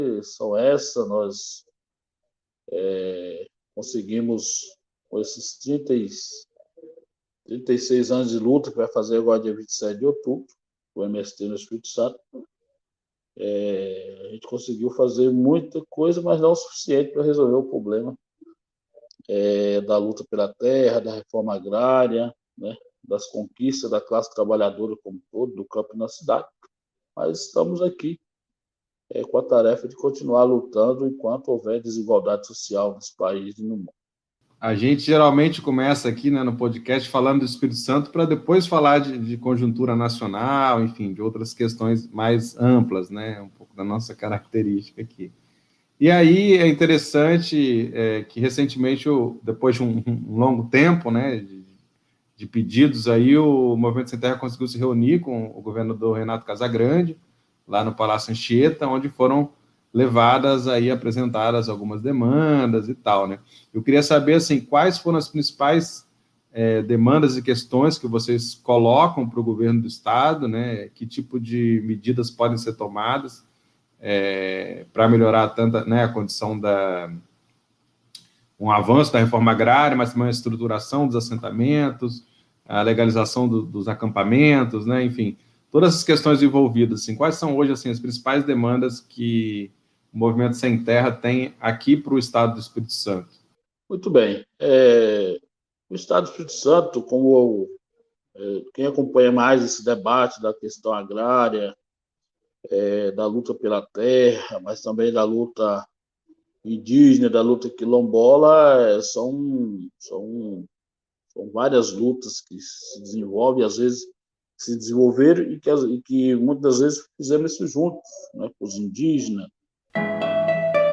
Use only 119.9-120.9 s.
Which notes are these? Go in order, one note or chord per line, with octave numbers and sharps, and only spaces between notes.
G#2 E3 G#3 E5
E5
E5
D5